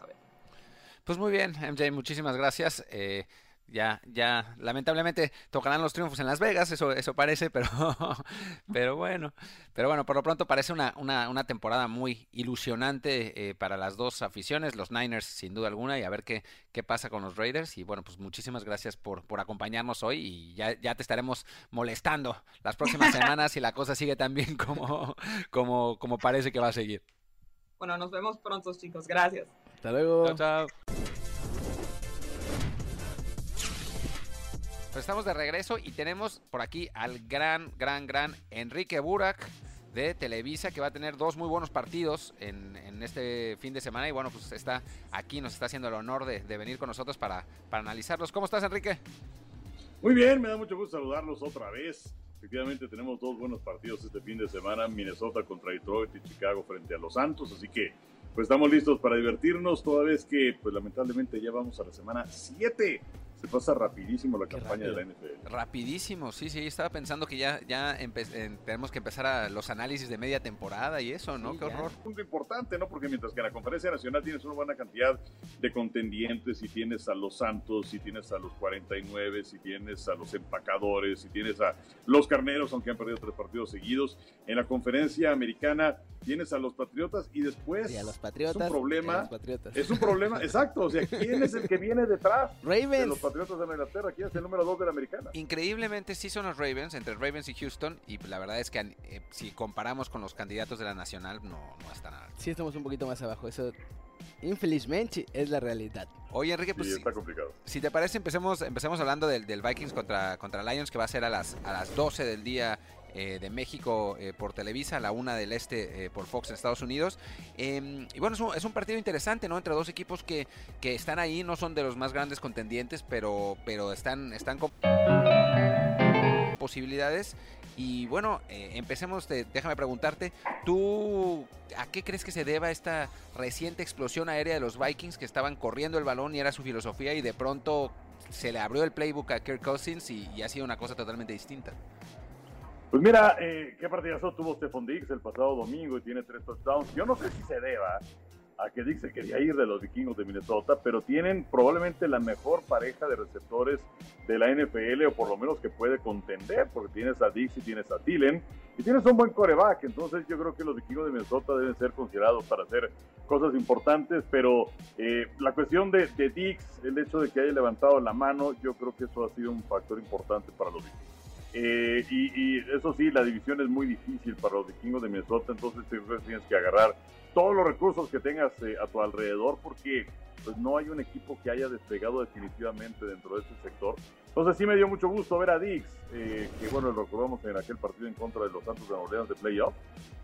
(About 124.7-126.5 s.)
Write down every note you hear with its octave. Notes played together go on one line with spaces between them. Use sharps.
F#2 C#5 D#5
C#3 F#3
D#5
C#2 D5 E5
B2 G3
D2
C3 F3 G#3 C4
A4
C3 G#4 A#4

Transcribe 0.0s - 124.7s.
a ver. Pues muy bien, MJ, muchísimas gracias. Eh, ya, ya, lamentablemente tocarán los triunfos en Las Vegas, eso, eso parece, pero, pero bueno, pero bueno, por lo pronto parece una, una, una temporada muy ilusionante eh, para las dos aficiones, los Niners sin duda alguna, y a ver qué, qué pasa con los Raiders. Y bueno, pues muchísimas gracias por, por acompañarnos hoy y ya, ya te estaremos molestando las próximas semanas si la cosa sigue tan bien como, como, como parece que va a seguir. Bueno, nos vemos pronto, chicos. Gracias. Hasta luego. Chao, chao. Estamos de regreso y tenemos por aquí al gran, gran, gran Enrique Burak de Televisa que va a tener dos muy buenos partidos en, este fin de semana y bueno, pues está aquí, nos está haciendo el honor de, de venir con nosotros para, para analizarlos. ¿Cómo estás, Enrique? Muy bien, me da mucho gusto saludarlos otra vez. Efectivamente tenemos dos buenos partidos este fin de semana, Minnesota contra Detroit y Chicago frente a los Santos, así que pues estamos listos para divertirnos, toda vez que pues lamentablemente ya vamos a la semana 7 se pasa rapidísimo la Qué campaña rápido. de la NFL. Rapidísimo, sí, sí, estaba pensando que ya, ya eh, tenemos que empezar a los análisis de media temporada y eso, ¿no? Sí, Qué ya. horror. punto importante, ¿no? Porque mientras que en la conferencia nacional tienes una buena cantidad de contendientes, y tienes a los Santos, si tienes a los 49, si tienes a los empacadores, si tienes a los carneros, aunque han perdido tres partidos seguidos, en la conferencia americana tienes a los Patriotas y después Y a los Patriotas. es un y problema. los Patriotas. Es un problema, exacto. O sea, ¿quién es el que viene detrás de los Ravens. Patriotas de Inglaterra? ¿Quién es el número dos de la americana? Increíblemente sí son los Ravens, entre Ravens y Houston, y la verdad es que eh, si comparamos con los candidatos de la nacional, no, no está nada. Sí, estamos un poquito más abajo. Eso, infelizmente, es la realidad. Oye, Enrique, pues Sí, si, está complicado. si te parece, empecemos, empecemos hablando del, del Vikings contra, contra Lions, que va a ser a las, a las 12 del día eh, de México eh, por Televisa, la 1 del Este eh, por Fox en Estados Unidos. Eh, y bueno, es un, partido interesante, ¿no? Entre dos equipos que, que están ahí, no son de los más grandes contendientes, pero, pero están, están con